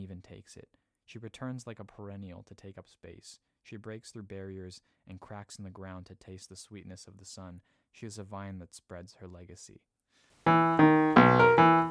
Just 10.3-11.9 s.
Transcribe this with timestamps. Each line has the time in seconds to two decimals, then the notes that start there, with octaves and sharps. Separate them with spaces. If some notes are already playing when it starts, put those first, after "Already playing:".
10.46 E3
10.79 D#3
11.16 B1
11.39 A#4
11.58 E3